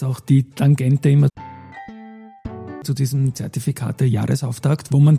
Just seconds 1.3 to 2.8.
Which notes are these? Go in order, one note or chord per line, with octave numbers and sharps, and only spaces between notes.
F#2 C3 A5
G5 A#6 B6
A3
F#2 A#2 A3 F#4
D4 F#4